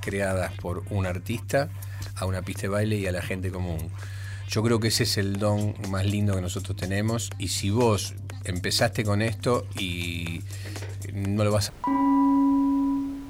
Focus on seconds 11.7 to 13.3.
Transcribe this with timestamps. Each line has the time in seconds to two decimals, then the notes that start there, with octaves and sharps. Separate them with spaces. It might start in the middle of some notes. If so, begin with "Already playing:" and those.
11.84 C#4 B5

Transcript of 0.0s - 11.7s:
creadas por un artista a una pista de baile y a la gente común. Yo creo que ese es el don más lindo que nosotros tenemos y si vos empezaste con esto y no lo vas